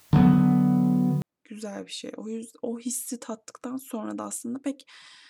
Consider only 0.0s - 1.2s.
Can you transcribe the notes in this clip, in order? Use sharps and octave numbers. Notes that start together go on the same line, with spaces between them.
D3 F#3 A3 B3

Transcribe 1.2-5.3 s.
Güzel bir şey. O yüzden o hissi tattıktan sonra da aslında pek